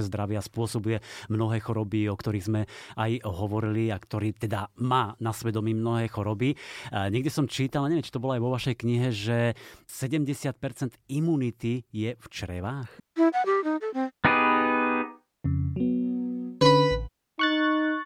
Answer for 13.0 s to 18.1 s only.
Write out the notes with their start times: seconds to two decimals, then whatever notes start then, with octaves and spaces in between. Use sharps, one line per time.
13.17 E4
13.33 F#5
13.46 G4
13.64 D#4
13.81 A4
13.94 C4
14.25 B3 D#4 G4 G#4 B4
15.44 F2 C#3
15.76 F#3 B3
16.61 D3 C#4 B4 B5
16.91 A1
17.39 D#4 C#6 F#6 A6